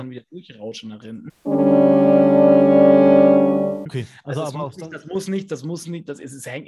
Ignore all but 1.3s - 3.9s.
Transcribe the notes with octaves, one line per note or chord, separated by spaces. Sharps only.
D2 D3 G3 C#4 D4